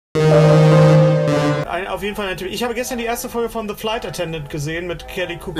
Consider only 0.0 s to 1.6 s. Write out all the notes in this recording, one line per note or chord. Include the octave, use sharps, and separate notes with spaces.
D#3 A#4
D5
C5
C5
D3